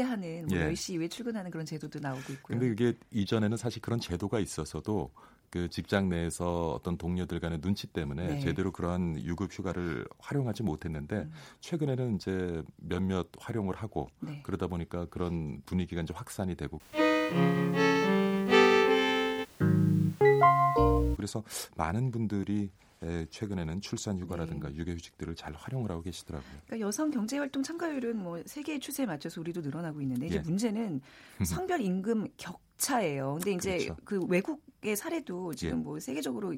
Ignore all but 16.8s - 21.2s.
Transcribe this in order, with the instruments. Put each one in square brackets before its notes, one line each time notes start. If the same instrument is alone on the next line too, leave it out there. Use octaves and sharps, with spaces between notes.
[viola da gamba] D#4 B4
C#3 F3
C#4 A4
G3
B3 G4 A4
C4 A4
[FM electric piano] G#2 D#3 F#3
[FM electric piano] C#3 B6 [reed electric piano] G#4
[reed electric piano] F5 C6
[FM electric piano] B1 D4 A#4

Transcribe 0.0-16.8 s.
하는 뭐 예. 10시 이후에 출근하는 그런 제도도 나오고 있고요. 근데 이게 이전에는 사실 그런 제도가 있어서도 그 직장 내에서 어떤 동료들 간의 눈치 때문에 네. 제대로 그러한 유급 휴가를 활용하지 못했는데 음. 최근에는 이제 몇몇 활용을 하고 네. 그러다 보니까 그런 분위기가 이제 확산이 되고